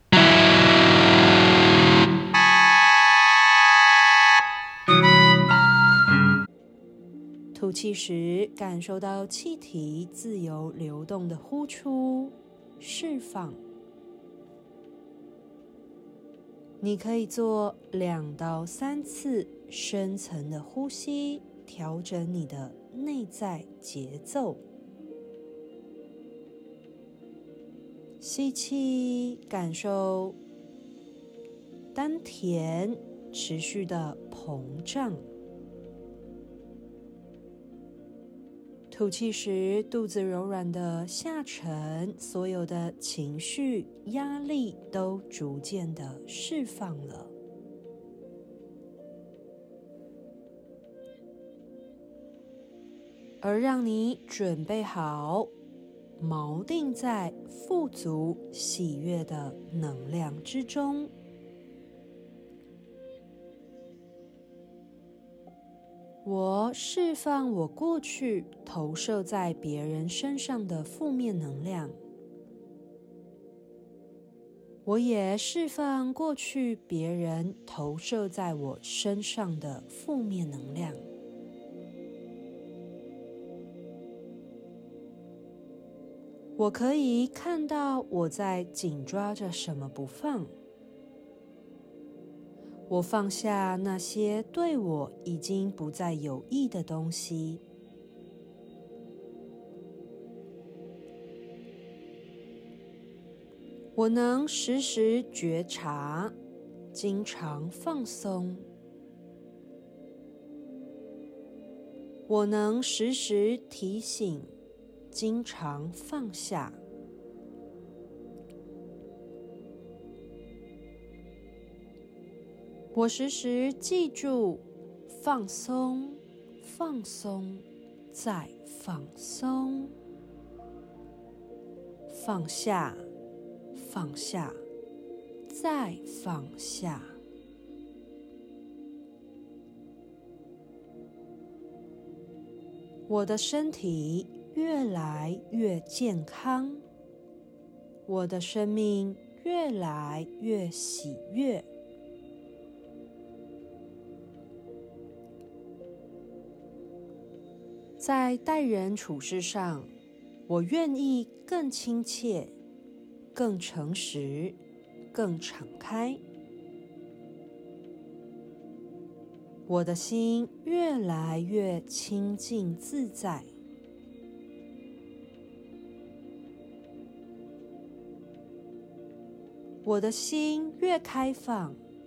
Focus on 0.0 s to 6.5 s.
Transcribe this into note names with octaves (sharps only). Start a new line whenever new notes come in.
F#3 E4
G#5 A5 B5 C#6 D#6
C2 E3 F#3 D#6
B5
C2 A#5 F6
G2 C#3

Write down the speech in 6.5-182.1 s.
吐气时，感受到气体自由流动的呼出、释放。你可以做两到三次深层的呼吸，调整你的内在节奏。吸气，感受丹田持续的膨胀；吐气时，肚子柔软的下沉，所有的情绪、压力都逐渐的释放了。而让你准备好。锚定在富足、喜悦的能量之中。我释放我过去投射在别人身上的负面能量，我也释放过去别人投射在我身上的负面能量。我可以看到我在紧抓着什么不放，我放下那些对我已经不再有益的东西。我能时时觉察，经常放松。我能时时提醒。经常放下，我时时记住放松，放松，再放松，放下，放下，再放下。我的身体。越来越健康，我的生命越来越喜悦。在待人处事上，我愿意更亲切、更诚实、更敞开。我的心越来越清净自在。我的心越开放，